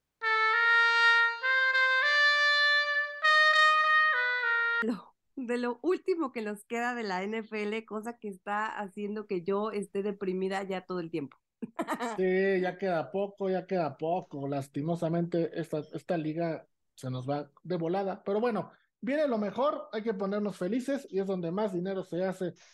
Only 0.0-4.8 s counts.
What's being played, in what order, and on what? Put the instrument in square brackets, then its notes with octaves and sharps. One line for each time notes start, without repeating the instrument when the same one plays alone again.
[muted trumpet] A4
A#4
C5
C5
D5
D#5
D#5
D#5
B4
A#4